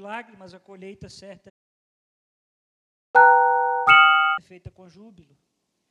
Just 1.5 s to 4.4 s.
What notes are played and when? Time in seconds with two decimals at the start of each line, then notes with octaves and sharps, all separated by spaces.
3.15 B4 G5 A5 A#5 F#6
3.87 G5 D#6 F6 C#7 E7 F#7